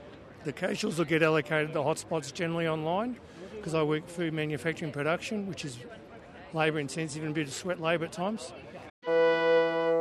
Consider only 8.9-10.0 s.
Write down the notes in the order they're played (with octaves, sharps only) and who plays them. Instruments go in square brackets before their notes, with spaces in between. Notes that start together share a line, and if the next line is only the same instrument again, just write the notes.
[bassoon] E3 [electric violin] B4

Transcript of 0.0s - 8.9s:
The casuals will get allocated the hotspots generally online because I work food manufacturing production, which is labour intensive and a bit of sweat labour at times.